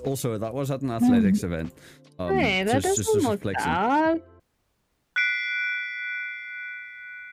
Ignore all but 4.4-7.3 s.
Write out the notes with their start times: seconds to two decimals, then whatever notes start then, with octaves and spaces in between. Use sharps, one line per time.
5.16 F#6 B6 C7 D7